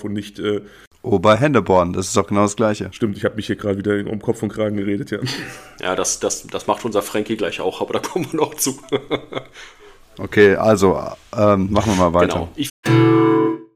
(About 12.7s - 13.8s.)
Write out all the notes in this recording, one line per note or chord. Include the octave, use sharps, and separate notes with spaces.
B2 D3 E4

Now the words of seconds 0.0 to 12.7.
und nicht äh, Oberhendeborn, das ist doch genau das Gleiche. Stimmt, ich habe mich hier gerade wieder um Kopf und Kragen geredet, ja. Ja, das, das, das macht unser Frankie gleich auch, aber da kommen wir noch zu. okay, also ähm, machen wir mal weiter. Genau. Ich